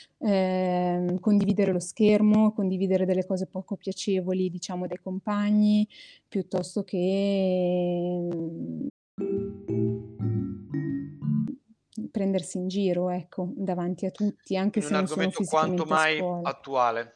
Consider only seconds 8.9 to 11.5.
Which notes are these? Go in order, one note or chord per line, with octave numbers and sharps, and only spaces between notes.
G3 A#3 E4 G4
A#2 A3 E4 G4
A2 G3 A#3 C#4 F4
D3 G3 C#4 E4
D3 F3 A3